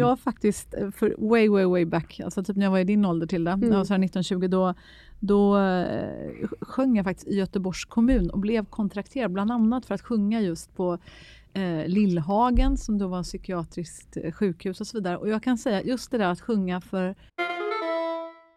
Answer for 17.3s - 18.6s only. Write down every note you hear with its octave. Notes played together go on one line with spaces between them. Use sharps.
F4
F4
G#4
A4
E4